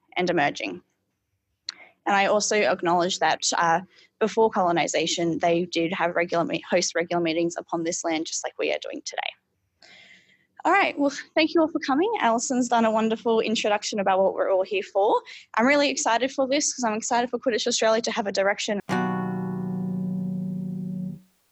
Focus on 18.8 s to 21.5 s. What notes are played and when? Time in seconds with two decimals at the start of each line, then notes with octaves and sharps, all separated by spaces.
18.89 D#2 B2 F#3 F#4